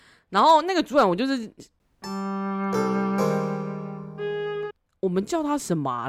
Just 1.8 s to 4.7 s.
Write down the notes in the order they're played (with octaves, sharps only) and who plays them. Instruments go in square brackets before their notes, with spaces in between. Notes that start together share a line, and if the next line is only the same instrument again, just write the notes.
[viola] G3 [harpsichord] A5
[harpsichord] C2 A4
D#3 G#3 C4
[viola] G#4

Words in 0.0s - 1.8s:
然后那个主管我就是。